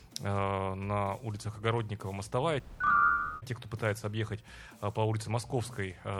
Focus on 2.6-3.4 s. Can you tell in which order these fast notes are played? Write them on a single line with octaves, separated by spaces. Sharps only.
F#6 D6 D#6 F6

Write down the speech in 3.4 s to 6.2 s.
Те, кто пытается объехать по улице Московской,